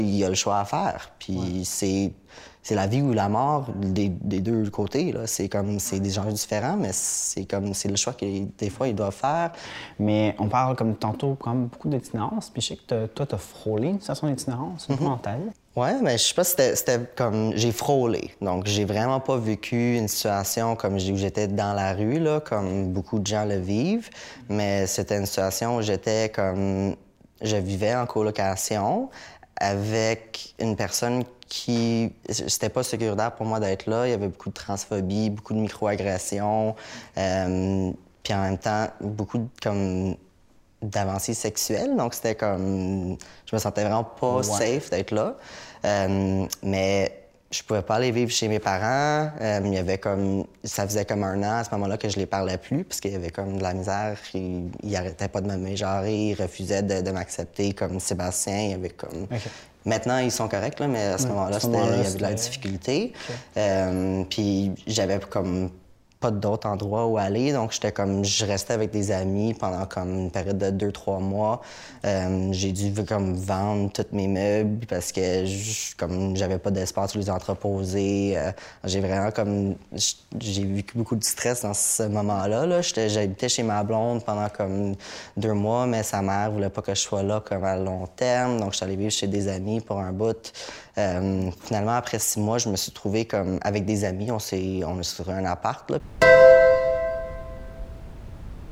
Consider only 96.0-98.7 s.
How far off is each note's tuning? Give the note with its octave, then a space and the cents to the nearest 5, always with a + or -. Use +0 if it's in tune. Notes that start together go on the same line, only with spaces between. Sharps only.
C5 -10 E5 +0